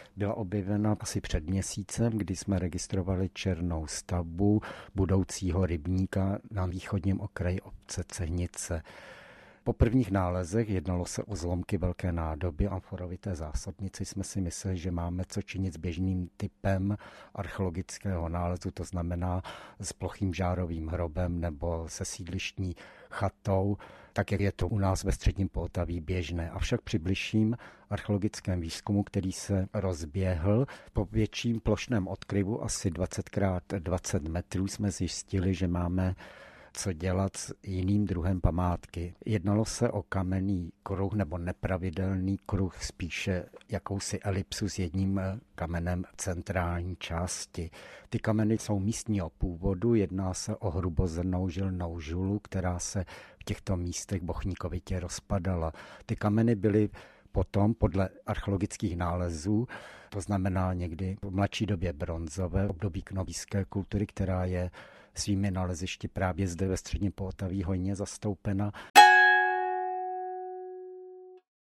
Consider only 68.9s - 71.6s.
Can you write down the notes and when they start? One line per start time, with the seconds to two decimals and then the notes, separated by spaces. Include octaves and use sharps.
68.96 F#4 G#5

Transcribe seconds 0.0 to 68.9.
Byla objevena asi před měsícem, kdy jsme registrovali černou stavbu budoucího rybníka na východním okraji obce Cehnice. Po prvních nálezech jednalo se o zlomky velké nádoby amforovité zásobnici. Jsme si mysleli, že máme co činit s běžným typem archeologického nálezu, to znamená s plochým žárovým hrobem nebo se sídlištní chatou, tak jak je to u nás ve středním Poltaví běžné. Avšak při bližším archeologickém výzkumu, který se rozběhl po větším plošném odkryvu asi 20 x 20 metrů, jsme zjistili, že máme co dělat s jiným druhem památky. Jednalo se o kamenný kruh nebo nepravidelný kruh, spíše jakousi elipsu s jedním eh, kamenem centrální části. Ty kameny jsou místního původu, jedná se o hrubozrnou žilnou žulu, která se v těchto místech bochníkovitě rozpadala. Ty kameny byly potom podle archeologických nálezů, to znamená někdy v mladší době bronzové, období knovíské kultury, která je svými nalezišti právě zde ve středním Pohotaví hojně zastoupena,